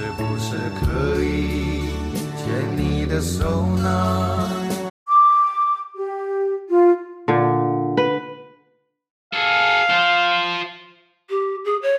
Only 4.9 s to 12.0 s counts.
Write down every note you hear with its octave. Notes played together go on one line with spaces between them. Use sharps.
D6
G4
F4
A#2 D3
B4
G#4 A4 F5
F4 C5
G4
G#4
C#5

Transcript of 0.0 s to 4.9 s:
不是可以牵你的手呢？